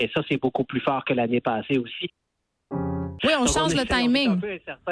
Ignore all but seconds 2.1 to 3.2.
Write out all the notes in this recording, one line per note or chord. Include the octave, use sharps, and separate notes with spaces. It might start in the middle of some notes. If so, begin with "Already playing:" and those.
F2 C#3 F3 C#4 G4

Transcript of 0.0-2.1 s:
Et ça, c'est beaucoup plus fort que l'année passée aussi.